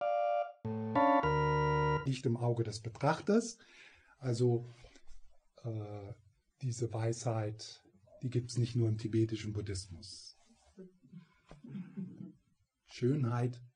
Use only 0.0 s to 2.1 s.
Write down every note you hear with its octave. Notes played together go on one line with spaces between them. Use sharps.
D5 F5
A2
C#4 D4 C#5 F5 A5 B5
D2 A#4 B5 F6